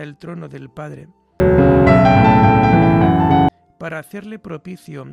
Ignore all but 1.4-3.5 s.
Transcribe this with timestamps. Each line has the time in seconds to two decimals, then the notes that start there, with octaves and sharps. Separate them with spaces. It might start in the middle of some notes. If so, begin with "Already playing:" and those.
Already playing: E1 D2 F#3
1.58 C#3
1.86 B1 E5
2.05 G5
2.15 A2
2.24 A5
2.43 A2 G5
2.63 G5
2.72 E3
2.82 G5
3.00 F#2 F#5
3.20 A5
3.29 C#3 F#5